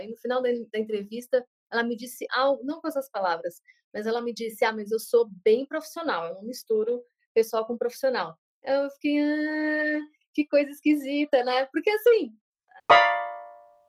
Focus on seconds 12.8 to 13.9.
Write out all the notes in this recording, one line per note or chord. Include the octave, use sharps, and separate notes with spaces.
D5 F5 A#5 B5 C#6 D#6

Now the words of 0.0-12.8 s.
e no final da, da entrevista, ela me disse algo, não com essas palavras, mas ela me disse: Ah, mas eu sou bem profissional, eu não misturo pessoal com profissional. Eu fiquei, ah, que coisa esquisita, né? Porque assim,